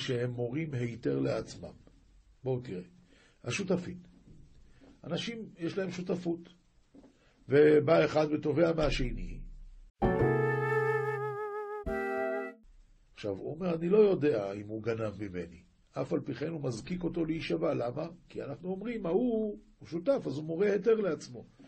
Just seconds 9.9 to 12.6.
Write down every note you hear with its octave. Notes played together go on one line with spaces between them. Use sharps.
B1 F3 C4 F#4 A4 G5
C3 A#3 E4 F#4 G#4
A3 C4 G4 A#4 E5